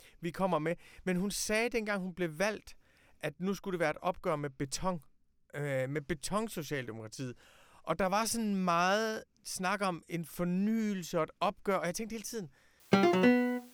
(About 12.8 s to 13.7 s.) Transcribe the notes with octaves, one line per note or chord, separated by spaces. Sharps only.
G3
F4
F#3
B3